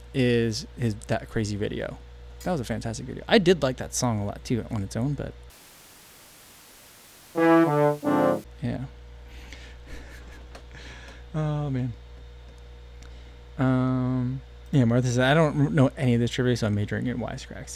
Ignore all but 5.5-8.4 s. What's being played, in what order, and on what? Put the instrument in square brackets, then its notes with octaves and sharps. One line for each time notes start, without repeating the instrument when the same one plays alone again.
[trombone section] E3
D3
G#2 D3 F3 C4 D4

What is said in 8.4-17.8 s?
yeah. oh man. Um. Yeah, Martha says, I don't know any of this trivia, so I'm majoring in wisecracks